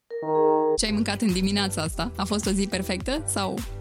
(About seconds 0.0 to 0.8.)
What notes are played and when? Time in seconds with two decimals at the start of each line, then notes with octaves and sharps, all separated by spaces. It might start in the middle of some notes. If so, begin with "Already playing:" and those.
0.11 A#4
0.23 D#3
0.35 G#4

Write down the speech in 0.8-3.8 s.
Ce ai mâncat în dimineața asta? A fost o zi perfectă sau